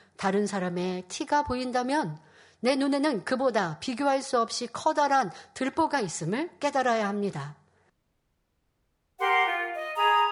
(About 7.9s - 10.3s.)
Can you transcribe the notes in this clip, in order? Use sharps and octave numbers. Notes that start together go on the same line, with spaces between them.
G4 A#4 F#5 C6
F4
D#5
G#4 A#5 B5 D#6